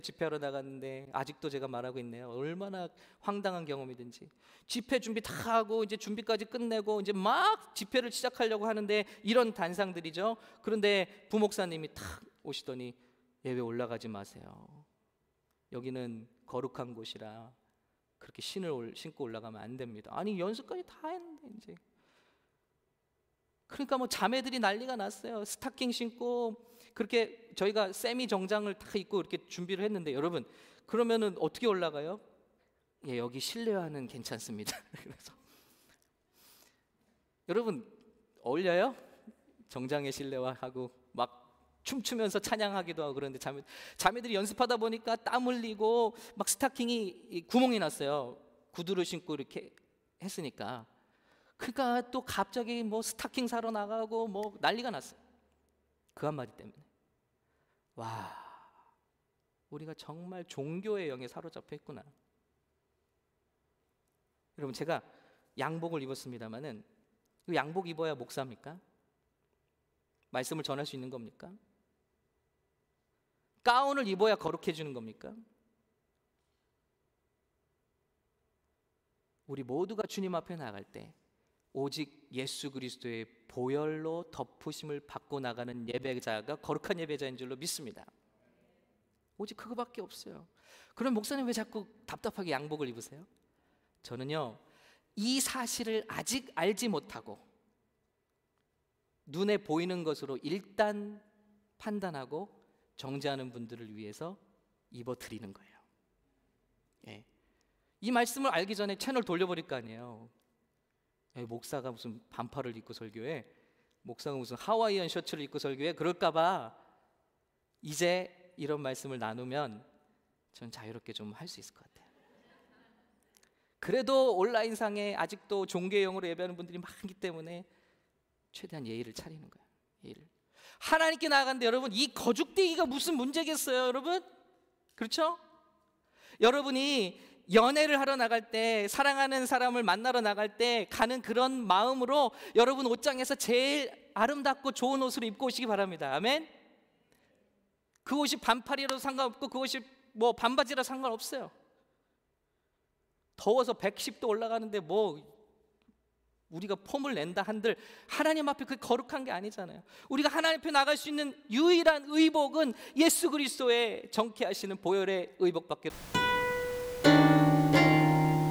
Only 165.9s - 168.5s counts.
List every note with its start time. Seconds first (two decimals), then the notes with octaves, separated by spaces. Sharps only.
166.14 B4
167.04 D#3 C#4 D4 F#4
167.73 D#3 C#4 F4 A#4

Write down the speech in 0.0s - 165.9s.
집회하러 나갔는데 아직도 제가 말하고 있네요. 얼마나 황당한 경험이든지 집회 준비 다 하고 이제 준비까지 끝내고 이제 막 집회를 시작하려고 하는데 이런 단상들이죠. 그런데 부목사님이 탁 오시더니 예배 올라가지 마세요. 여기는 거룩한 곳이라 그렇게 신을 신고 올라가면 안 됩니다. 아니 연습까지 다 했는데 이제 그러니까 뭐 자매들이 난리가 났어요. 스타킹 신고 그렇게 저희가 세미 정장을 다 입고 이렇게 준비를 했는데 여러분 그러면은 어떻게 올라가요? 예, 여기 실내화는 괜찮습니다. 그래서 여러분 어울려요? 정장에 실내화하고 막 춤추면서 찬양하기도 하고 그런데 자매, 자매들이 연습하다 보니까 땀 흘리고 막 스타킹이 구멍이 났어요. 구두를 신고 이렇게 했으니까 그러니까 또 갑자기 뭐 스타킹 사러 나가고 뭐 난리가 났어요. 그 한마디 때문에. 와, 우리가 정말 종교의 영에 사로잡혀 있구나. 여러분 제가 양복을 입었습니다만은 그 양복 입어야 목사입니까? 말씀을 전할 수 있는 겁니까? 가운을 입어야 거룩해지는 겁니까? 우리 모두가 주님 앞에 나갈 때 오직 예수 그리스도의 보혈로 덮으심을 받고 나가는 예배자가 거룩한 예배자인 줄로 믿습니다. 오직 그거밖에 없어요. 그럼 목사님 왜 자꾸 답답하게 양복을 입으세요? 저는요, 이 사실을 아직 알지 못하고 눈에 보이는 것으로 일단 판단하고 정죄하는 분들을 위해서 입어 드리는 거예요. 예. 이 말씀을 알기 전에 채널 돌려버릴 거 아니에요. 목사가 무슨 반팔을 입고 설교해 목사가 무슨 하와이안 셔츠를 입고 설교해 그럴까봐 이제 이런 말씀을 나누면 전 자유롭게 좀할수 있을 것 같아요. 그래도 온라인상에 아직도 종교용으로 예배하는 분들이 많기 때문에 최대한 예의를 차리는 거예요. 예의를. 하나님께 나아간데 여러분 이 거죽대기가 무슨 문제겠어요, 여러분? 그렇죠? 여러분이 연애를 하러 나갈 때 사랑하는 사람을 만나러 나갈 때 가는 그런 마음으로 여러분 옷장에서 제일 아름답고 좋은 옷을 입고 오시기 바랍니다. 아멘. 그 옷이 반팔이라도 상관없고 그 옷이 뭐 반바지라 상관없어요. 더워서 110도 올라가는데 뭐 우리가 폼을 낸다 한들 하나님 앞에 그 거룩한 게 아니잖아요. 우리가 하나님 앞에 나갈 수 있는 유일한 의복은 예수 그리스도의 정케하시는 보혈의 의복밖에